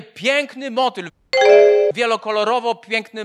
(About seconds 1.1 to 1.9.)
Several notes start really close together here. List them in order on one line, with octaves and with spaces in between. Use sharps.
C5 G5 G#4 D5 E5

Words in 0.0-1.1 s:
piękny motyl,